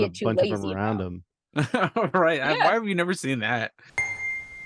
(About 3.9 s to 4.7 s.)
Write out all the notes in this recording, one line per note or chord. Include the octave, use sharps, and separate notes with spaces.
C7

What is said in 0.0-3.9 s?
get too bunch of them lazy around about. him. right. I- why have you never seen that?